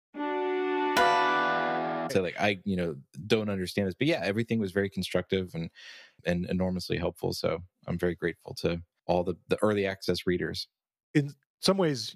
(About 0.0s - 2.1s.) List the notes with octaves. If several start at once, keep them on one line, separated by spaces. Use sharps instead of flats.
D4 F#4
E2 B4 D5 F5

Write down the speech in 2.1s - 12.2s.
say like i you know don't understand this but yeah everything was very constructive and and enormously helpful so i'm very grateful to all the the early access readers. In some ways